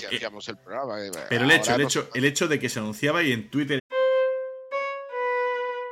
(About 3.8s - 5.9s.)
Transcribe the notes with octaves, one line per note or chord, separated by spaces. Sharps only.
C5
C#5
B4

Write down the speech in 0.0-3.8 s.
eh, hacíamos el programa. eh, Pero el hecho, el hecho, el hecho de que se anunciaba y en Twitter